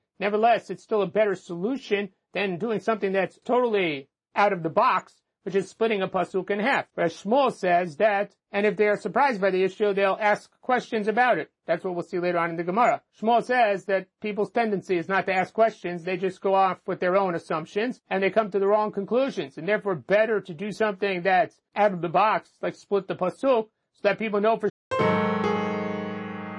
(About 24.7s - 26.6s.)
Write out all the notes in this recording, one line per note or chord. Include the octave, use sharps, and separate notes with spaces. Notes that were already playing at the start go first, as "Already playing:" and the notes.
C5
G#2 D#3 F#3 A4
G#4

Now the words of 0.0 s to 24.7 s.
Nevertheless, it's still a better solution than doing something that's totally out of the box, which is splitting a pasuk in half. Whereas Shmuel says that, and if they are surprised by the issue, they'll ask questions about it. That's what we'll see later on in the Gemara. Shmuel says that people's tendency is not to ask questions, they just go off with their own assumptions, and they come to the wrong conclusions, and therefore better to do something that's out of the box, like split the pasuk, so that people know for